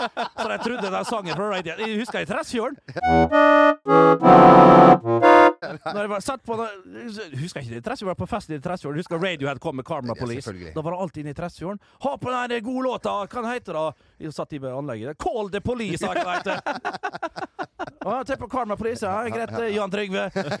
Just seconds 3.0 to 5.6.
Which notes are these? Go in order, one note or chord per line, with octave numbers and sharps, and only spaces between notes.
E2 F#5
D4 D#5
E3 C#4 G#4
D3 F3 F#3 B3 C4 E4
A#2
D#4 F4 B4 C#5 F5